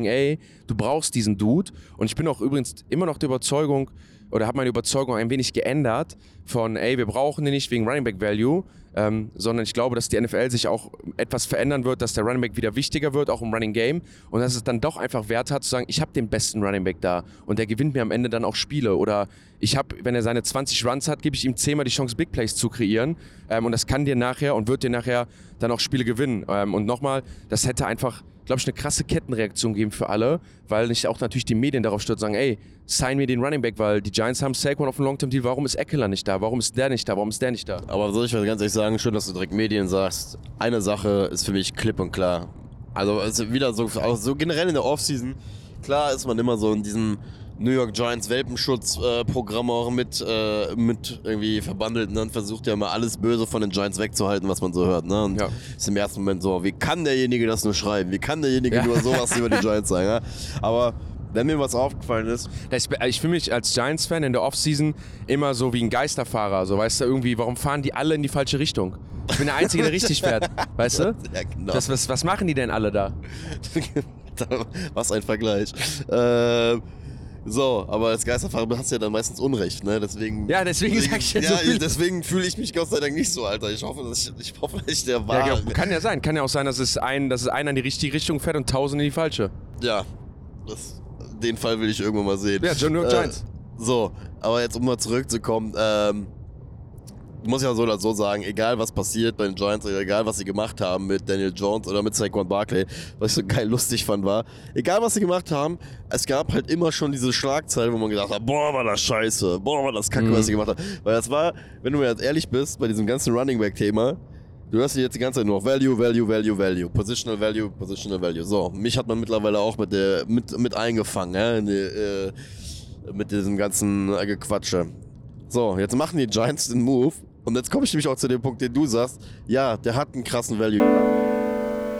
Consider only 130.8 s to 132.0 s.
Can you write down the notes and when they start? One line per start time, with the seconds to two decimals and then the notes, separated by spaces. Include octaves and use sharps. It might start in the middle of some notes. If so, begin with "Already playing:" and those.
Already playing: A3 B3 D4
130.96 D4